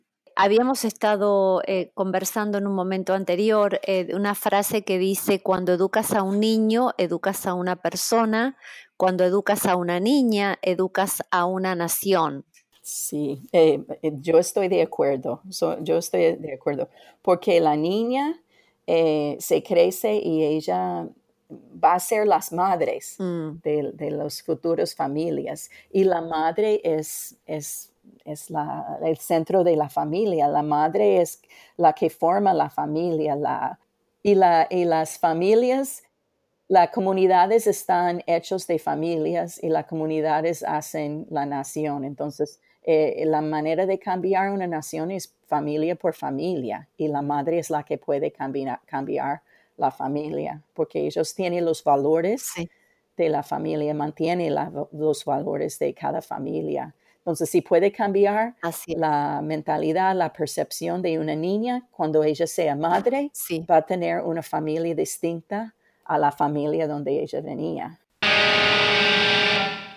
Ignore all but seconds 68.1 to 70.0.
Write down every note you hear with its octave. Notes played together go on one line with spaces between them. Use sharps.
G3 G#3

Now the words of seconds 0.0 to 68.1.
Habíamos estado eh, conversando en un momento anterior eh, una frase que dice, cuando educas a un niño, educas a una persona, cuando educas a una niña, educas a una nación. Sí, eh, yo estoy de acuerdo, yo estoy de acuerdo, porque la niña se crece y ella va a ser las madres mm. de, de las futuras familias y la madre es, es es la, el centro de la familia, la madre es la que forma la familia la, y, la, y las familias, las comunidades están hechos de familias y las comunidades hacen la nación. Entonces, eh, la manera de cambiar una nación es familia por familia y la madre es la que puede cambiar, cambiar la familia porque ellos tienen los valores de la familia, mantienen los valores de cada familia. Entonces, si puede cambiar la mentalidad, la percepción de una niña cuando ella sea madre, va a tener una familia distinta a la familia donde ella venía.